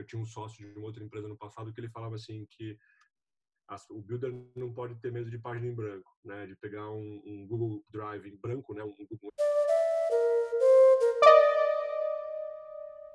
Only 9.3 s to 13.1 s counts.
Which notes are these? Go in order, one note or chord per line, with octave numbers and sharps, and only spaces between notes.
D5
E5
A#4
C5
A#4
D5 D#5